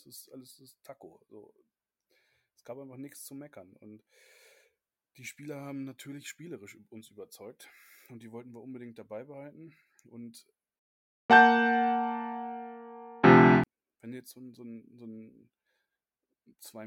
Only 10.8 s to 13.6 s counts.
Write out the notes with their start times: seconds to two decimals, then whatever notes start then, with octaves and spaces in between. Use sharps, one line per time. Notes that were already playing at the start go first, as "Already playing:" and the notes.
11.30 A#3 F#5 A5 G6
13.23 D2 C3 F3